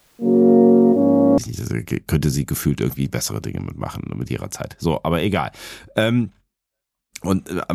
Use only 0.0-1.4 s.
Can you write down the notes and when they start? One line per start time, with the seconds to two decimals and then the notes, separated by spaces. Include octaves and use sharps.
0.22 C#3 F#3 A#3
0.95 G#2 F3 A#3 C#4